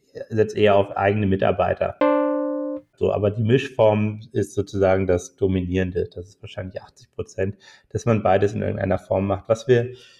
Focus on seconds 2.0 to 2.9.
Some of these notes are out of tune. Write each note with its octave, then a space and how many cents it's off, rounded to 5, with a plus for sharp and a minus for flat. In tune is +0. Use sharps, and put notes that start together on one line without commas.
D4 +0 C5 +0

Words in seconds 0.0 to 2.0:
setzt eher auf eigene Mitarbeiter.